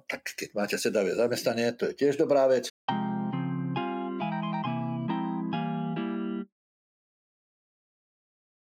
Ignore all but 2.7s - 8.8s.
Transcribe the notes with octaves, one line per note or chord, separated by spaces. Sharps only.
C3 F3 G#3 G5 A#5
C#3 F3 C4
G3 C4 F4 F5 G#5
E3 G#3 E4 F5 G#5
G5 A#5
G#5 C6
G5 A#5
C3 E3 A#3 E4 G#5 C6
F3 G#3 C4 E4 G5 A#5
E3 G3 A#3 F5 G#5
G3 A#3 E4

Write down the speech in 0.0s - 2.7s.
No, tak keď máte sedavé zamestnanie, to je tiež dobrá vec.